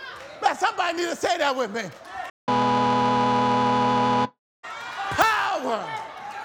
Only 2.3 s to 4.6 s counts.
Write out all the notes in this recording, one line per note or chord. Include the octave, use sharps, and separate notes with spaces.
B2 G#3 B3